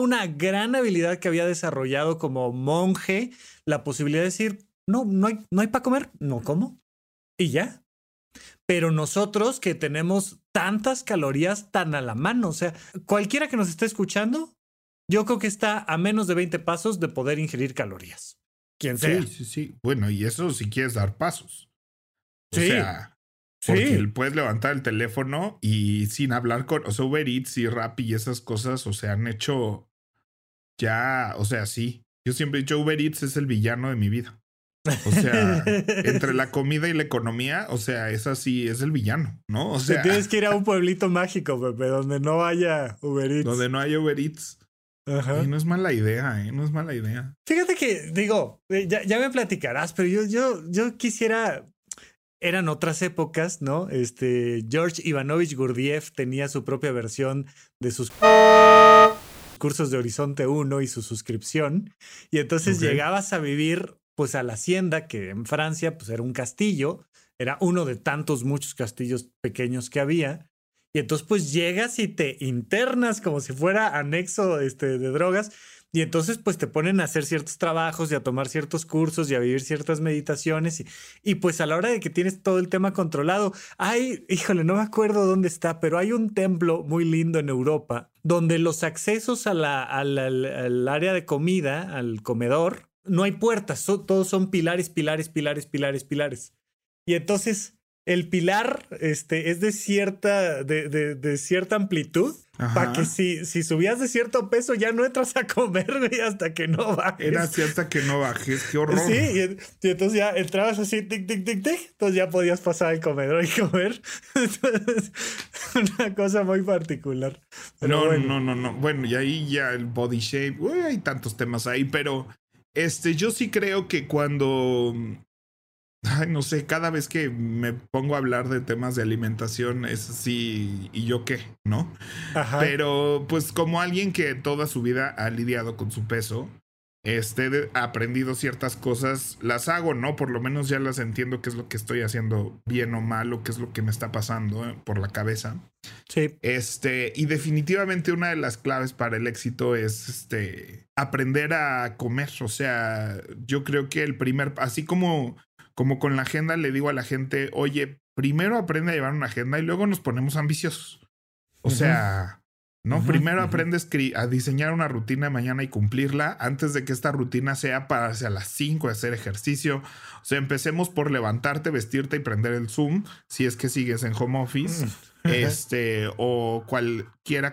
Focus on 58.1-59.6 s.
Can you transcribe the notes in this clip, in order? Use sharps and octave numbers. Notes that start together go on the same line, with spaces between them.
A3 D#5 D#6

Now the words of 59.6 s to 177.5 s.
cursos de Horizonte 1 y su suscripción. Y entonces llegabas a vivir, pues, a la hacienda, que en Francia, pues, era un castillo. Era uno de tantos, muchos castillos pequeños que había. Y entonces, pues, llegas y te internas como si fuera anexo este, de drogas y entonces pues te ponen a hacer ciertos trabajos y a tomar ciertos cursos y a vivir ciertas meditaciones. Y, y pues a la hora de que tienes todo el tema controlado, hay, híjole, no me acuerdo dónde está, pero hay un templo muy lindo en Europa donde los accesos a la, al área de comida, al comedor, no hay puertas, todos son pilares, pilares, pilares, pilares, pilares. Y entonces el pilar este, es de cierta, de, de, cierta amplitud para que si, si subías de cierto peso ya no entras a comer hasta que no bajes. Era cierta que no bajes, qué horror. Sí, y, entonces ya entrabas así, tic, tic, tic, tic, entonces ya podías pasar al comedor y comer. una cosa muy particular. no, no, no, no. Bueno, y ahí ya el body shape, uy, hay tantos temas ahí, pero este, yo sí creo que cuando Ay, no sé, cada vez que me pongo a hablar de temas de alimentación es así, ¿y yo qué? ¿No? Pero pues como alguien que toda su vida ha lidiado con su peso, este, ha aprendido ciertas cosas, las hago, ¿no? Por lo menos ya las entiendo qué es lo que estoy haciendo bien o mal o qué es lo que me está pasando eh, por la cabeza. Sí. Este, y definitivamente una de las claves para el éxito es este, aprender a comer. O sea, yo creo que el primer, así como como con la agenda le digo a la gente, oye, primero aprende a llevar una agenda y luego nos ponemos ambiciosos. O sea, ¿no? Primero aprendes a diseñar una rutina de mañana y cumplirla antes de que esta rutina sea para hacia las 5 hacer ejercicio. O sea, empecemos por levantarte, vestirte y prender el Zoom si es que sigues en home office. Mm. este, o cualquiera